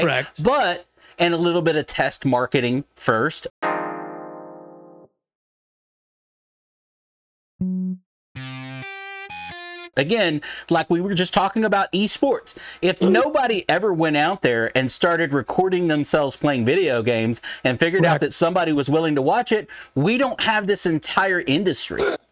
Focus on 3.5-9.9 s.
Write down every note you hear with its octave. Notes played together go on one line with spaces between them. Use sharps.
D#3 F3 G#3 C4 D4 D#4
F#3
C3
G4
F2 G#5
F4 F5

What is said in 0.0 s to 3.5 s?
Correct. But, and a little bit of test marketing first.